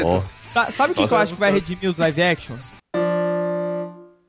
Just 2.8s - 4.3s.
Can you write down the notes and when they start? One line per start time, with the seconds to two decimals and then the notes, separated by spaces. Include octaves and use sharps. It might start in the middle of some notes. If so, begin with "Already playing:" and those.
2.94 F3 D4